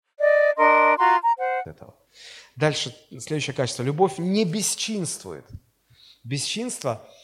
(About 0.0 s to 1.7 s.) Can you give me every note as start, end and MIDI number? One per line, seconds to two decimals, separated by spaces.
0.21 0.51 74
0.21 0.51 75
0.57 0.93 62
0.57 0.93 70
0.57 0.93 75
0.57 0.93 84
0.98 1.16 65
0.98 1.16 66
0.98 1.16 82
0.98 1.16 84
1.23 1.33 82
1.39 1.60 72
1.39 1.60 78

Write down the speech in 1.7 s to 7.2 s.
этого. Дальше, следующее качество. Любовь не бесчинствует. Бесчинство,